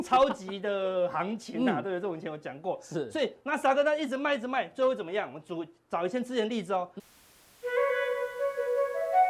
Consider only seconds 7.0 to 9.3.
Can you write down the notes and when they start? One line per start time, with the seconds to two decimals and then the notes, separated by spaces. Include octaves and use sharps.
7.64 B4
7.77 C#5
7.89 B4
8.39 C#5
8.57 B4
8.76 C#5
8.94 E5
9.13 F#5